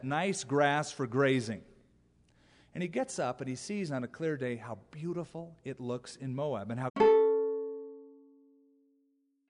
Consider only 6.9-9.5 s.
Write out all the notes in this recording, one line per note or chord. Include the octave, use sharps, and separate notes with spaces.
C#4 A4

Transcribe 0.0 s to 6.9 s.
nice grass for grazing. And he gets up and he sees on a clear day how beautiful it looks in Moab and how